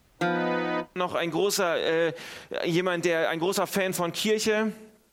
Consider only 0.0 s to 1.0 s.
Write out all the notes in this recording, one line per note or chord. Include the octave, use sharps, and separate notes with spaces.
F3 B3 D#4 B4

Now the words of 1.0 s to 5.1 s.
noch ein großer, äh, jemand, der, ein großer Fan von Kirche